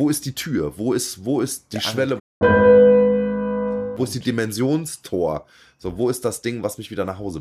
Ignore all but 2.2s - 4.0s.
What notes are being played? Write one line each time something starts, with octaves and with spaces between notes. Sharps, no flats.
G#1 B4 G6